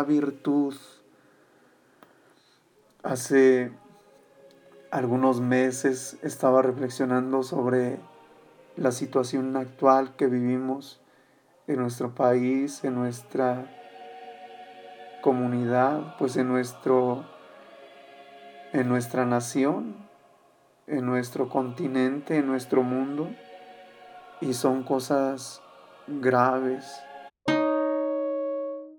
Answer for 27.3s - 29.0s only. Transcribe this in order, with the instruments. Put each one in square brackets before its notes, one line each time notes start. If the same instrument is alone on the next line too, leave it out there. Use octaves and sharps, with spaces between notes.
[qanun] D#4 [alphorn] C#5